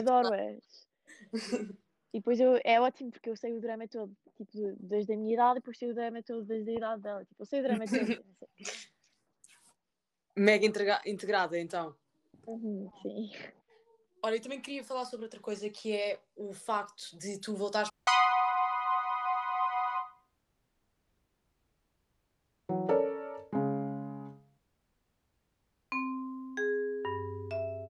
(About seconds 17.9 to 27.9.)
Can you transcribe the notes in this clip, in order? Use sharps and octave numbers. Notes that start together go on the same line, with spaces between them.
F#5 B5 C6 D#6
E3 F#3
C#4 A4 A#4 C#5 D5
C#3 G#3
C4
G#4
G2
E5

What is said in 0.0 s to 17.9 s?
eu adoro-as. E depois eu, é ótimo porque eu sei o drama todo, tipo, desde a minha idade e depois sei o drama todo desde a idade dela. Tipo, eu sei o drama todo. Mega integra- integrada, então. Uhum, sim. Olha, eu também queria falar sobre outra coisa que é o facto de tu voltares